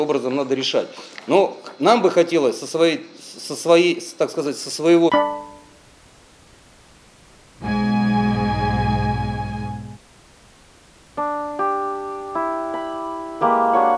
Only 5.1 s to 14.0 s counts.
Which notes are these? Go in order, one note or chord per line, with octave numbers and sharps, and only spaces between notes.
D4 B5
B1 G#2 G#5
D4
G4
E4
B5
G#3 A#3 G4 B4
D4 F#4 C#5 F#5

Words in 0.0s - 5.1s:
образом надо решать. Но нам бы хотелось со своей, со своей, так сказать, со своего